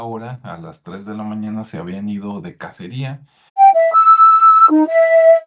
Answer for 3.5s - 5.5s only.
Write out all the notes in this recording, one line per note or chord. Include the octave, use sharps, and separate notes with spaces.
G5
E5
E6
D#4
E5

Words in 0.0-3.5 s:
hora, a las 3 de la mañana, se habían ido de cacería.